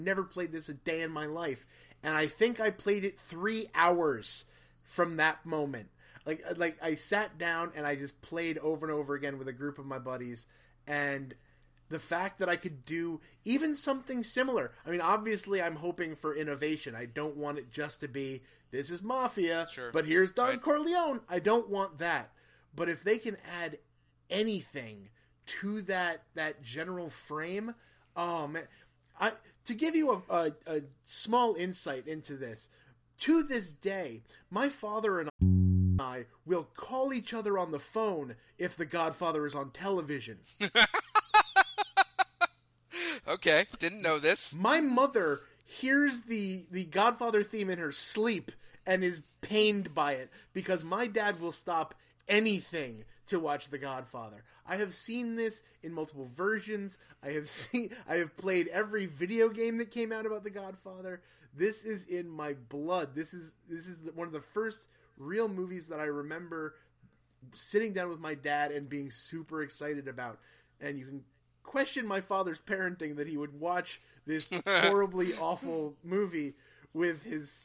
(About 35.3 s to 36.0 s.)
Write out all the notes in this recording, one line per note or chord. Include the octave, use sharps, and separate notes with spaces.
F#2